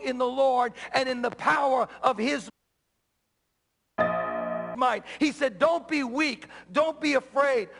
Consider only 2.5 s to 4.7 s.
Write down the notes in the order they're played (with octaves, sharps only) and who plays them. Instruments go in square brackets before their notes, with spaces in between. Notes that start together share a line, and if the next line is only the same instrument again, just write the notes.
[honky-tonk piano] A#1 D#5 D#6 A6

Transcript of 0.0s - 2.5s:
in the Lord and in the power of his